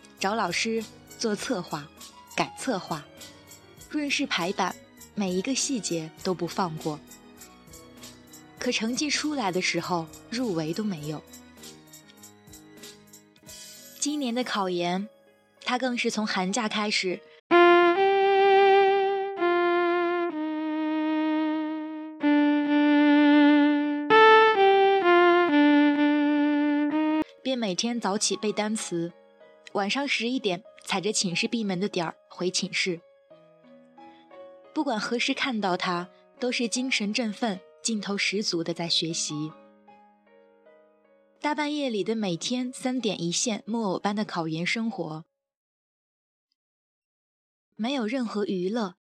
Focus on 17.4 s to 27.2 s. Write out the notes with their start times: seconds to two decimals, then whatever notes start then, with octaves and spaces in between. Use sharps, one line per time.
17.51 F4
17.98 G4
19.39 F4
20.33 D#4
22.22 D4
22.68 D4
24.10 A4
24.57 G4
25.04 F4
25.51 D4
25.97 D4
26.92 D#4